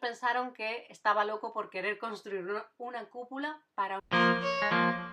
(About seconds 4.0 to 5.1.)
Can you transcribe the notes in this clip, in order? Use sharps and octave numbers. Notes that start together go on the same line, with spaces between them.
F3 A#3 A#4
C#5
G#3
F3 A#3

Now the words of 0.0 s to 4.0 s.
pensaron que estaba loco por querer construir una cúpula para